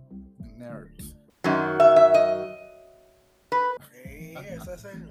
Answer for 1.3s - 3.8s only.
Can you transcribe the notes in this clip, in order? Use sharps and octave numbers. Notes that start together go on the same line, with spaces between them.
F#2 D#3 F#3
E5
E5
D#5
B4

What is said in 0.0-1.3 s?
nerds.